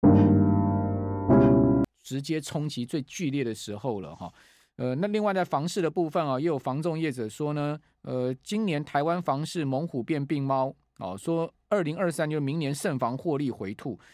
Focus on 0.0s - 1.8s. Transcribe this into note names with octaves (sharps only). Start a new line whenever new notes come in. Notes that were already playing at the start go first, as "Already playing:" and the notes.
G#1 G2 D#3 A#3
C#2 B2 G3 C#4 E4